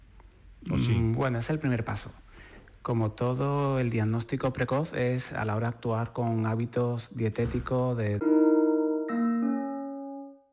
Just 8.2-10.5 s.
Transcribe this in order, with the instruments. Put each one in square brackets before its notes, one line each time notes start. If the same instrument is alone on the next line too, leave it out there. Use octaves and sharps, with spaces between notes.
[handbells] D#4 E4 A#4
A#3 E6 A#6
C#4